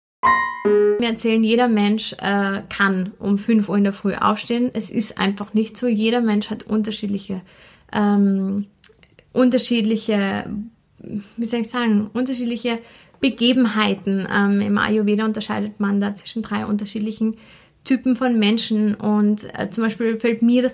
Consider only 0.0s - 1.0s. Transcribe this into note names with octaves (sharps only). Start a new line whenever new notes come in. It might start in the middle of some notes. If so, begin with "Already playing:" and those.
B5 C6 A#6
G#3